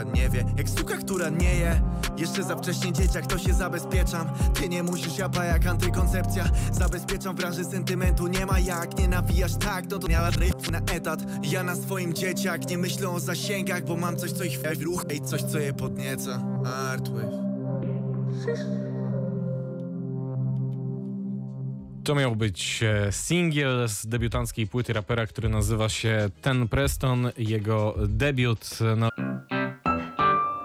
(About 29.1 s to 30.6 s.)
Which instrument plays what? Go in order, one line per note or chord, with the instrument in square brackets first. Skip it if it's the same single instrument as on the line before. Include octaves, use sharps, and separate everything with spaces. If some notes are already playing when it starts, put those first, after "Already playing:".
Already playing: [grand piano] F6
[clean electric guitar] C2
C3 G3
[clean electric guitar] E2 [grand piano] E6
[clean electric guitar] D3 G3 [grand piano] D6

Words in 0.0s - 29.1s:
nie wie, jak suka, która nie je. Jeszcze za wcześnie dzieciak, to się zabezpieczam. Ty nie musisz japa jak antykoncepcja Zabezpieczam w branży sentymentu, nie ma jak Nie nawijasz tak, no to miała ryb na etat. Ja na swoim dzieciak, nie myślę o zasięgach Bo mam coś, co ich w ruch. Ej, coś, co je podnieca. Artwave To miał być e, singiel z debiutanckiej płyty rapera, który nazywa się Ten Preston. Jego debiut na